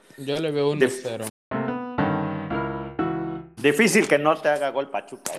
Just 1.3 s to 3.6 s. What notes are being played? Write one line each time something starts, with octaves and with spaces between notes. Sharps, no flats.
C3 A3 A#3
B3
G2 D3 D#3 C#4 A5 F#6
C#2 E4 A#4 F6
C#2 E3 F#4 E6